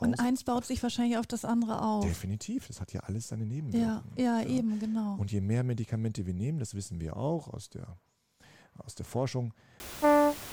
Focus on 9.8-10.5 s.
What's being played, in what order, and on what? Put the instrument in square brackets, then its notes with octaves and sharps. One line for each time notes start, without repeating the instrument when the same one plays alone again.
[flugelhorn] D4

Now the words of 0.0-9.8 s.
Und eins baut sich wahrscheinlich auf das andere auf. Definitiv, das hat ja alles seine Nebenwirkungen. Ja, ja, ja, eben, genau. Und je mehr Medikamente wir nehmen, das wissen wir auch aus der, aus der Forschung,